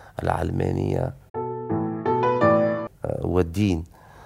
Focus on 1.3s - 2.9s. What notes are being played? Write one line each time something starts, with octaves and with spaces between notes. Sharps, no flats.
B2 A4
A2 E3
B2 A4
B4
A2 E3 D5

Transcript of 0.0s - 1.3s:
العلمانية